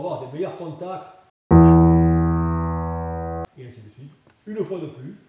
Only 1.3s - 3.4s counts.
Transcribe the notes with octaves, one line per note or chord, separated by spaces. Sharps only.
E2 E3